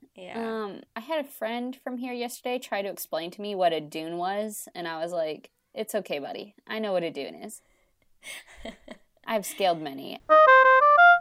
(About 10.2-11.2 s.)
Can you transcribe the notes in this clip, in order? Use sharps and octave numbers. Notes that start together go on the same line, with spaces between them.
D#5
C5
C5
D5
F5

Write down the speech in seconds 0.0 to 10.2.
yeah. Um, I had a friend from here yesterday try to explain to me what a dune was, and I was like, "It's okay, buddy. I know what a dune is. I've scaled many.